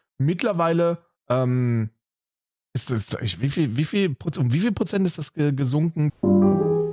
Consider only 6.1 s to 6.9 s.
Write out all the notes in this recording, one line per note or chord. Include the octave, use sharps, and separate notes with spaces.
G2 F4
G4
E3
G#4